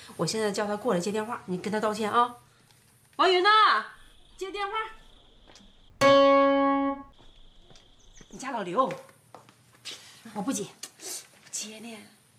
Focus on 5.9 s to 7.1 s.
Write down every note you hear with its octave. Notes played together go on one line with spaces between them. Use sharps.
C#4